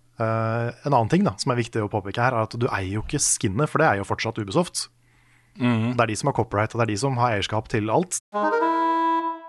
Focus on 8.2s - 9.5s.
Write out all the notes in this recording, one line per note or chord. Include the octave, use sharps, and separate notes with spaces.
G#3
D#4
A#4
E4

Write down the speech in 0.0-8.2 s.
En annen ting da, som er viktig å påpeke her, er at du eier jo ikke skinnet, for det er jo fortsatt Ubisoft. Det er de som har copyright, og det er de som har eierskap til alt.